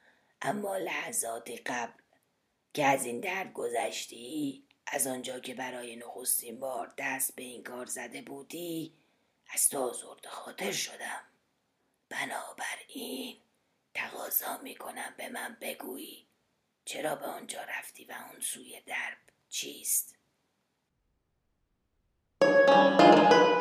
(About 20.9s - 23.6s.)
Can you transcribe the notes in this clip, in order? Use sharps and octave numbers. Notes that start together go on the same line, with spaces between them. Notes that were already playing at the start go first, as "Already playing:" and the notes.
C#5
G3 C#4
G#3 F4
G#3 A#3
B4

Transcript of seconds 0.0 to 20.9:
اما لحظات قبل که از این درد گذشتی از آنجا که برای نخستین بار دست به این کار زده بودی از تو آزرد خاطر شدم. بنابراین تقاضا می‌کنم به من بگویی چرا به آنجا رفتی و اون سوی درب چیست؟